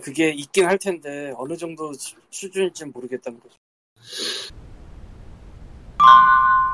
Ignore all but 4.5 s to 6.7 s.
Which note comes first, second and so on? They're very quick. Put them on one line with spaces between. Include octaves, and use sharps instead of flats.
D6 C6 F#6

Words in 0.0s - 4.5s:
그게 있긴 할 텐데 어느 정도 수- 수준일지 는 모르겠다는 거죠